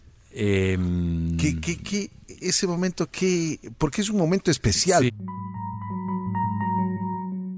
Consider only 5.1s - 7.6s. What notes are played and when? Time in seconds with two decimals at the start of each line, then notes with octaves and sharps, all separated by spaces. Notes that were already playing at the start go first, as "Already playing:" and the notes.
Already playing: G#2
5.20 F#3
5.28 B5
5.38 G#2
5.54 G#2 A#5
5.73 G#2
5.82 B5
5.90 F#3
6.08 F#3 B5
6.26 G#2
6.35 A#5
6.44 G#2
6.61 F#3 A#5
6.78 F#3
6.96 F#3
7.14 F#3
7.32 F#3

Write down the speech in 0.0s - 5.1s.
Em, ¿Qué, qué, qué- ese momento, qué, porque es un momento especial Sí.